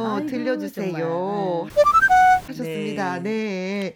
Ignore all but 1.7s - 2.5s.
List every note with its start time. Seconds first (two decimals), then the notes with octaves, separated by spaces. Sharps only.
1.77 D5
1.85 D6
1.93 E6
2.01 G6
2.10 F#5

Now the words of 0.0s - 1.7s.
아이고, 들려주세요. 정말.